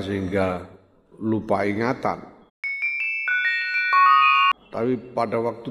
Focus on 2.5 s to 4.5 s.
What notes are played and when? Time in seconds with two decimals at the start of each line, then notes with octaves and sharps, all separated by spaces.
2.64 C#7
2.82 D7
3.00 E7
3.28 F#6
3.45 A#6
3.62 E7
3.74 D7
3.93 C#6
4.06 D#6
4.22 D#7
4.34 F7